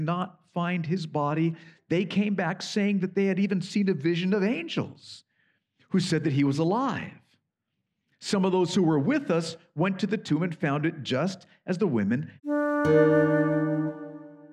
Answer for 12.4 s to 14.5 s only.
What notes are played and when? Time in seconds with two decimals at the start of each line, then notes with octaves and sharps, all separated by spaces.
12.45 D4
12.85 D#3